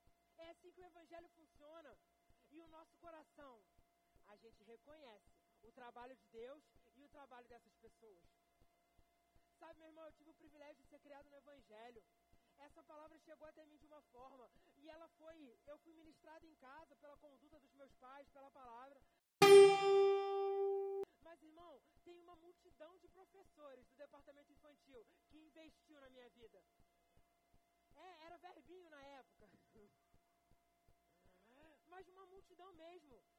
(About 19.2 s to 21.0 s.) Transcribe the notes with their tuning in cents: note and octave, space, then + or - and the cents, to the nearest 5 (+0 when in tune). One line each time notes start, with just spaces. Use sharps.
G4 +10